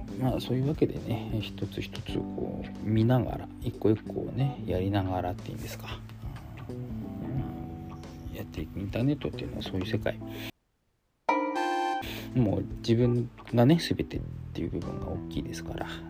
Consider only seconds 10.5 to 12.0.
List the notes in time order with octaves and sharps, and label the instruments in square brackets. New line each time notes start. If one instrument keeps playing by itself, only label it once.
[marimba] D4 D#4 C5 [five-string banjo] A#4 B5
[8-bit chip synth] F4 A5 [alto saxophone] G5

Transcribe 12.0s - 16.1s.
もう自分がね全てっていう部分が大きいですから、